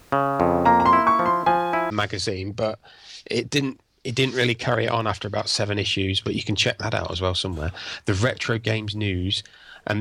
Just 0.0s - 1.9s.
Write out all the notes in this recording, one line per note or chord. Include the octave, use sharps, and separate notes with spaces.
C#3
F2
A#3 A#5
A#5
C6
E4
C#6
F3
C6
F3 G#5
E4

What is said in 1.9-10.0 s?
magazine, but it didn't. It didn't really carry it on after about seven issues, but you can check that out as well somewhere. The Retro Games News, and